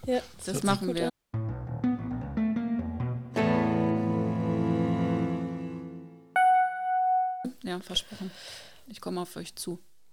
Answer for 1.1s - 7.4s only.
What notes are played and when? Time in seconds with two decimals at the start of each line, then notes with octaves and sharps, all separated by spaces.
1.34 A2
1.49 B1
1.67 D#1
1.84 B3
1.99 A1
2.11 A#1
2.23 C#2
2.37 A3
2.56 A#3
2.79 E2
3.00 B2
3.36 E2 A2 A3 B3
4.02 F2 E3
6.36 F#5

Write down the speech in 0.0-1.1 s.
Ja, das, das machen wir.